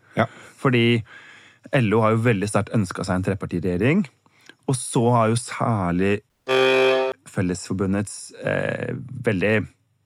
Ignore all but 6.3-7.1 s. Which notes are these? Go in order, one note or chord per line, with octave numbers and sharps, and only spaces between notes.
C3